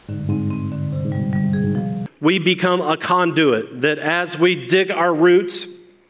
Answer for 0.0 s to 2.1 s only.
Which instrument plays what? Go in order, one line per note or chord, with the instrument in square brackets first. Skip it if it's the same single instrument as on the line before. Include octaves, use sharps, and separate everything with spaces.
[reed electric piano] G#2 [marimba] D3
[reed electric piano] G2
[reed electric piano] G#2 [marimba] C4
[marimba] C4
D3
[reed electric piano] G2 [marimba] C3
[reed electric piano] G#2
[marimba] G3
[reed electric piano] B2
[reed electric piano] D3 [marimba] G3
[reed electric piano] C3
[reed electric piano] G2 [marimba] G#4
[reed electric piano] G#2
[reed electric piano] B2 [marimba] F3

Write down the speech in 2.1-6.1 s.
We become a conduit that as we dig our roots,